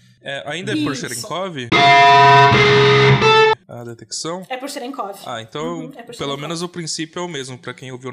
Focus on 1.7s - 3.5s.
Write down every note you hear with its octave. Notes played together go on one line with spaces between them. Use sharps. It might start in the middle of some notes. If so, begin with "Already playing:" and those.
G#4 F5
C2 G#4
A4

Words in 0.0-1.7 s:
É, ainda é por Cherenkov